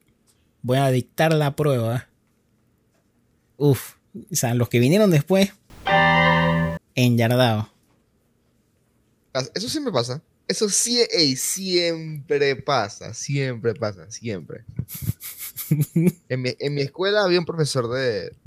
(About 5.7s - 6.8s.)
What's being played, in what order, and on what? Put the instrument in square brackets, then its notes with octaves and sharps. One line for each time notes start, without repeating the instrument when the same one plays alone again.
[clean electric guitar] E2 G4 G5 [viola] C5 [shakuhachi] D5 [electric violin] A#5 B5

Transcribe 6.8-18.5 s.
enyardados. Ah, Eso siempre pasa. Eso sí, ey, siempre pasa. Siempre pasa, siempre. En mi, en mi escuela había un profesor de.